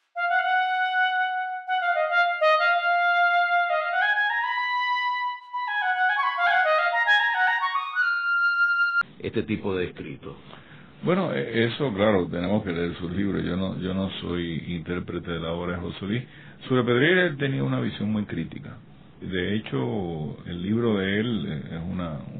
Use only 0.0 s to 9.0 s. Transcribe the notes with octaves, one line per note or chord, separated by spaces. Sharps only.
F5
F#5
F5
F#5
F#5
F5
D#5
F5
D#5
F5
F5
D#5
F5
F#5
G#5
G#5
A#5
B5
B5
G#5
F#5
F#5
G#5
C#6
B5
F5
G#5
F#5
D#5
F5
A#5
G#5
A#5
F#5
A#5
C#6
D#6
F#6
F6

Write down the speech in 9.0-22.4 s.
este tipo de escritos? Bueno, e, eso, claro, tenemos que leer sus libros. Yo no, yo no soy intérprete de la obra de José Luis, sobre Pedreira él tenía una visión muy crítica. De hecho, el libro de él es una,